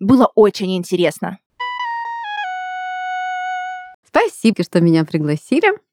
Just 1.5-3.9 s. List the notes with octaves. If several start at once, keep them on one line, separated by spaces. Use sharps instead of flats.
B5
B5
A#5
A#5
G#5
G#5
F#5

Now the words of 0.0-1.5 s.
Было очень интересно.